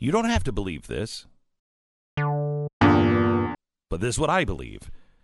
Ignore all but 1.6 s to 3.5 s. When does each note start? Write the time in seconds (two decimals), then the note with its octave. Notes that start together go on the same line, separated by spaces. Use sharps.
2.17 D3
2.81 E2 G2 A#2 D3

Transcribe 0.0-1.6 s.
You don't have to believe this,